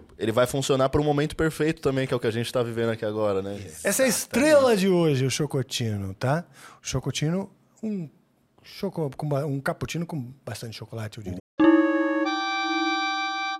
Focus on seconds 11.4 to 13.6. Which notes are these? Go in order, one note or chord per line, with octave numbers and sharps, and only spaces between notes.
D#4 E4 C#5
G5 D6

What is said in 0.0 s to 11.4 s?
ele vai funcionar para um momento perfeito também, que é o que a gente está vivendo aqui agora, né? Essa é a estrela de hoje, o chocotino, tá? O chocotino, um, choco, com ba- um cappuccino com bastante chocolate, eu diria.